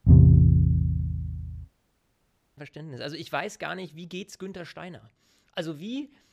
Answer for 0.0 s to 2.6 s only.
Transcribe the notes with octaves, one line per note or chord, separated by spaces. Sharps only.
A1 E2 C3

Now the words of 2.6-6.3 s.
Verständnis. Also ich weiß gar nicht, wie geht's Günther Steiner? Also wie